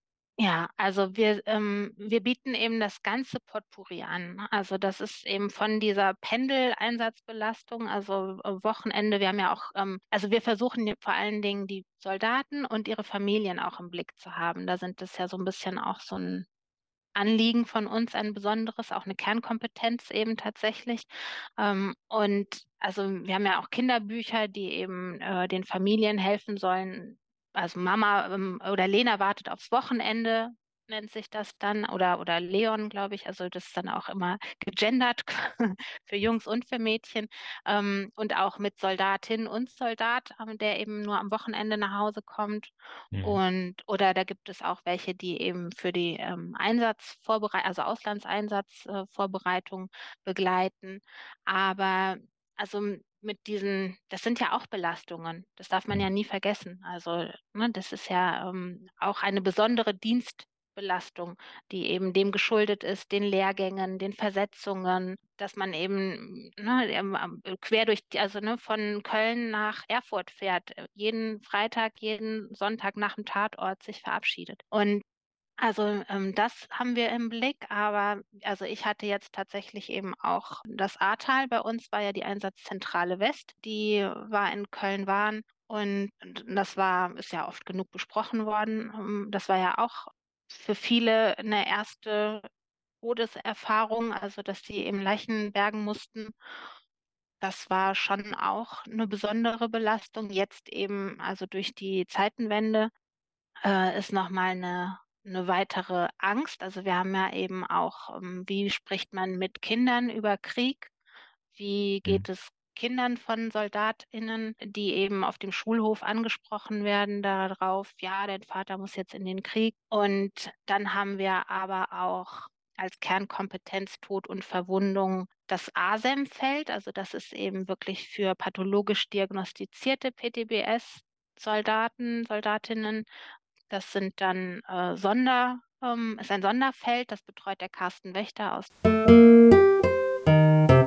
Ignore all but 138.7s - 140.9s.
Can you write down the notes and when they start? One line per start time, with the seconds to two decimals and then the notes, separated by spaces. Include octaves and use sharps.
138.85 A3
139.08 A#3
139.51 G4
139.83 C5
140.26 D#3
140.69 C3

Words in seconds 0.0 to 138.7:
Ja, also wir, ähm, wir bieten eben das ganze Potpourri an. ne? Also das ist eben von dieser Pendeleinsatzbelastung, also äh, Wochenende, wir haben ja auch, ähm, also wir versuchen vor allen Dingen die Soldaten und ihre Familien auch im Blick zu haben. Da sind das ja so ein bisschen auch so ein Anliegen von uns, ein besonderes, auch eine Kernkompetenz eben tatsächlich. Ähm, und also wir haben ja auch Kinderbücher, die eben äh, den Familien helfen sollen, also Mama ähm, oder Lena wartet aufs Wochenende, nennt sich das dann, oder, oder Leon, glaube ich. Also das ist dann auch immer gegendert für Jungs und für Mädchen. Ähm, und auch mit Soldatin und Soldat, ähm, der eben nur am Wochenende nach Hause kommt. Mhm. Und oder da gibt es auch welche, die eben für die ähm, Einsatzvorbereitung, also Auslandseinsatzvorbereitung begleiten. Aber also mit diesen, das sind ja auch Belastungen. Das darf man ja Mhm. nie vergessen. Also, ne, das ist ja ähm, auch eine besondere Dienstbelastung, die eben dem geschuldet ist, den Lehrgängen, den Versetzungen, dass man eben ne, ähm, ähm, quer durch, also ne, von Köln nach Erfurt fährt, äh, jeden Freitag, jeden Sonntag nach dem Tatort sich verabschiedet. Und also ähm, das haben wir im Blick, aber also ich hatte jetzt tatsächlich eben auch das Ahrtal. Bei uns war ja die Einsatzzentrale West, die war in Köln-Wahn und das war, ist ja oft genug besprochen worden. Ähm, Das war ja auch für viele eine erste Todeserfahrung, also dass sie eben Leichen bergen mussten. Das war schon auch eine besondere Belastung. Jetzt eben, also durch die Zeitenwende äh, ist nochmal eine, eine weitere Angst. Also wir haben ja eben auch, ähm, wie spricht man mit Kindern über Krieg? Wie Mhm. geht es Kindern von SoldatInnen, die eben auf dem Schulhof angesprochen werden darauf, ja, dein Vater muss jetzt in den Krieg. Und dann haben wir aber auch als Kernkompetenz Tod und Verwundung das ASEM-Feld. Also das ist eben wirklich für pathologisch diagnostizierte PTBS. Soldaten, Soldatinnen das sind dann äh, Sonder, ähm, ist ein Sonderfeld, das betreut der Carsten Wächter aus